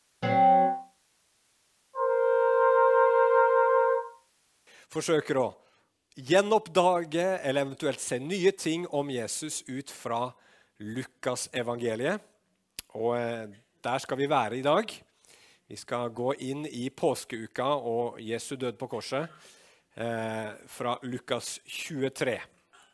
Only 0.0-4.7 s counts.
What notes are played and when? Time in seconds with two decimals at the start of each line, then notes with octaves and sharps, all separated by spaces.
0.23 F#3 C4
1.96 A#4 C5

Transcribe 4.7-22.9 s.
forsøker å gjenoppdage eller eventuelt se nye ting om Jesus ut fra Lukasevangeliet. Og eh, der skal vi være i dag. Vi skal gå inn i påskeuka og Jesu død på korset eh, fra Lukas 23.